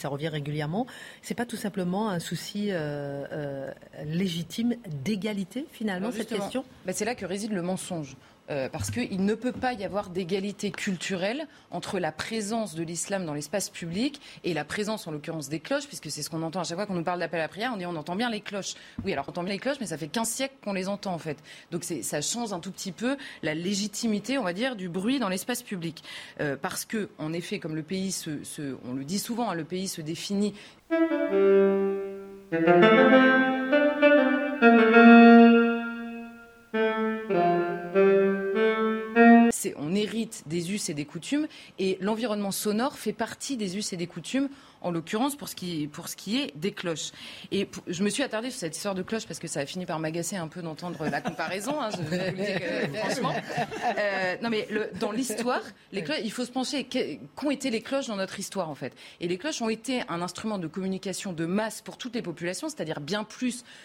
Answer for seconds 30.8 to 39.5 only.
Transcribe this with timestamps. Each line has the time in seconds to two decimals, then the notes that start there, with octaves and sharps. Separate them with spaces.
30.92 E4
31.11 D4
31.31 G3
32.52 E3
32.66 F3
32.82 A3
32.97 C4
33.11 C4
33.72 D4
34.02 D4
34.18 C4
34.62 A#3
34.78 A3
34.94 A#3
36.74 A3
37.30 G3
37.34 F3
37.95 G3
38.55 A3
39.16 A#3